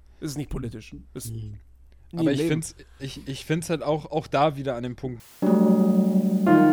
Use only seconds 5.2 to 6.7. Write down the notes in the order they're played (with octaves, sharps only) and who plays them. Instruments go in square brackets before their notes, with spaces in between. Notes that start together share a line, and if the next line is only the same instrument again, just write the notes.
[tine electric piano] F#3 G3 [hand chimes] A3 D4
[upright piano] D#3 F4